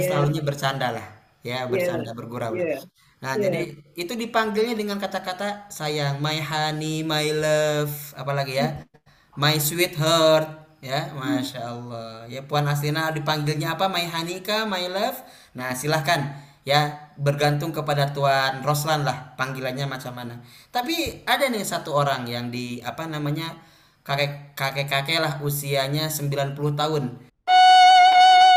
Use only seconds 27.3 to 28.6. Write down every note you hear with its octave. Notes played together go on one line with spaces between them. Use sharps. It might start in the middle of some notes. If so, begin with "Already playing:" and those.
F#5
F#5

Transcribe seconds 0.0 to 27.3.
Iya. selalunya bercanda lah, ya bercanda bergurau. Iya. Nah, Iya. jadi itu dipanggilnya dengan kata-kata sayang, my honey, my love, apalagi ya, my sweetheart, ya, masya Allah. Ya Puan Aslina dipanggilnya apa? My honey kah, my love? Nah, silahkan ya bergantung kepada Tuan Roslan lah panggilannya macam mana. Tapi ada nih satu orang yang di apa namanya kakek kakek kakek lah usianya 90 tahun.